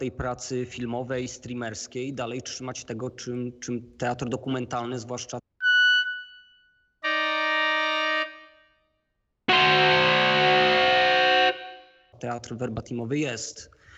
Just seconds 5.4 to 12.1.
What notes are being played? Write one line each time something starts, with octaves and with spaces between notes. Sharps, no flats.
F#6
D#4 D5 A#5
F#4 C5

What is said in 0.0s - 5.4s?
tej pracy filmowej, streamerskiej dalej trzymać tego, czym, czym teatr dokumentalny, zwłaszcza